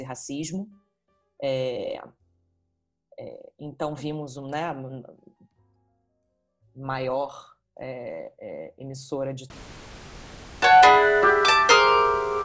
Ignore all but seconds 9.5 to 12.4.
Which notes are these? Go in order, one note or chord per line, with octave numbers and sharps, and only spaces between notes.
C#5 F#5 A5
D4 E4 G#4
G4 E5
A5 D6
G#4 A#4 C5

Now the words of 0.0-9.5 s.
racismo. É, é, então vimos um, né, maior é, é, emissora de